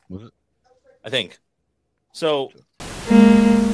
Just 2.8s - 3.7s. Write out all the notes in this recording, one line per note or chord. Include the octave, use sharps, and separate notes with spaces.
G#3 A#3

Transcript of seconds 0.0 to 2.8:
Was it? I think. So